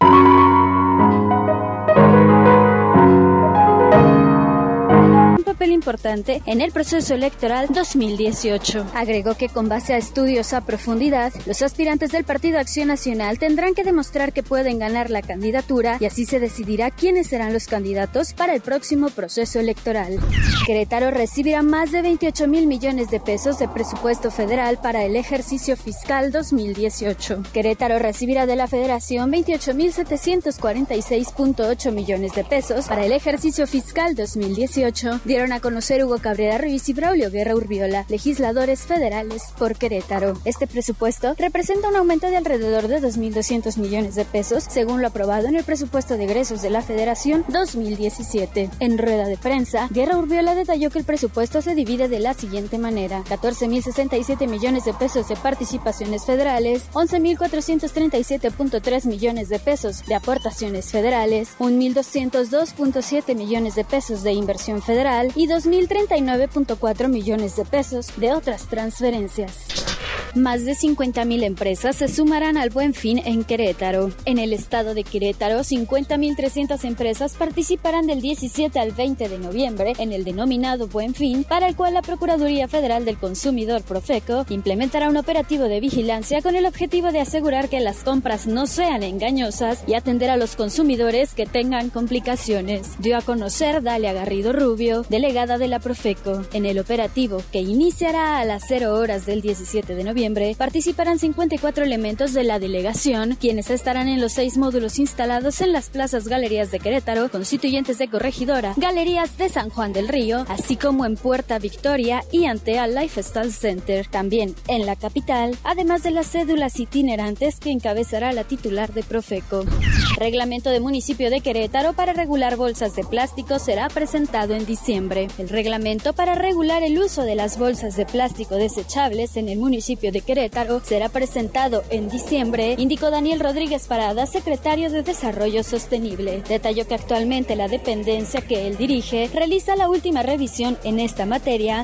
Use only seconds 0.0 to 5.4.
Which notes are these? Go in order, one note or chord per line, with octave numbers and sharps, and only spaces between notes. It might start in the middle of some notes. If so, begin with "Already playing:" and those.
F#2 F#3 B5
C#6
B5
C#6
G#2 G#3 B5
F#5
D#5
D#5
G#2 D#3 G#3 C#5
B4
G#4
B4
F#2 C#3 F#3
D#5
G#5
G#4
B4
D#2 C#3 G#3 D#5
G#2 D#3 G#3 F#5
G#5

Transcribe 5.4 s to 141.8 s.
un papel importante en el proceso electoral 2018. Agregó que con base a estudios a profundidad, los aspirantes aspirantes del Partido Acción Nacional tendrán que demostrar que pueden ganar la candidatura y así se decidirá quiénes serán los candidatos para el próximo proceso electoral. Querétaro recibirá más de 28 mil millones de pesos de presupuesto federal para el ejercicio fiscal 2018. Querétaro recibirá de la Federación 28 mil 746.8 millones de pesos para el ejercicio fiscal 2018, dieron a conocer Hugo Cabrera Ruiz y Braulio Guerra Urbiola, legisladores federales por Querétaro. Este presupuesto representa un aumento de alrededor de 2.200 millones de pesos, según lo aprobado en el presupuesto de egresos de la Federación 2017. En rueda de prensa, Guerra Urbiola detalló que el presupuesto se divide de la siguiente manera: 14.067 millones de pesos de participaciones federales, 11.437.3 millones de pesos de aportaciones federales, 1.202.7 millones de pesos de inversión federal y 2.039.4 millones de pesos de otras transferencias. Más de 50.000 empresas se sumarán al Buen Fin en Querétaro. En el estado de Querétaro, 50.300 empresas participarán del 17 al 20 de noviembre en el denominado Buen Fin, para el cual la Procuraduría Federal del Consumidor Profeco implementará un operativo de vigilancia con el objetivo de asegurar que las compras no sean engañosas y atender a los consumidores que tengan complicaciones. Dio a conocer Dalia Garrido Rubio, delegada de la Profeco. En el operativo, que iniciará a las 0 horas del 17 de noviembre, participarán 54 elementos de la delegación, quienes estarán en los seis módulos instalados en las plazas Galerías de Querétaro, constituyentes de Corregidora, Galerías de San Juan del Río, así como en Puerta Victoria y ante al Lifestyle Center, también en la capital, además de las cédulas itinerantes que encabezará la titular de Profeco. Reglamento de municipio de Querétaro para regular bolsas de plástico será presentado en diciembre. El reglamento para regular el uso de las bolsas de plástico desechables en el municipio de Querétaro será presentado en diciembre, indicó Daniel Rodríguez Parada, secretario de Desarrollo Sostenible. Detalló que actualmente la dependencia que él dirige realiza la última revisión en esta materia,